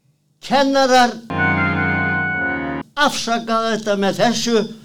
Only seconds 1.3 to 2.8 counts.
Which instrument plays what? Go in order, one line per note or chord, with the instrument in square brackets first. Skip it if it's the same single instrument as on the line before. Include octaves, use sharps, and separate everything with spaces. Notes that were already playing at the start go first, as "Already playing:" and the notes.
Already playing: [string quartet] F#2 D#3 G#3 C4 F4
[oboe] F#5
F5
F#5
[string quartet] D#2 C#3 F3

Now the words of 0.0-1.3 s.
kennarar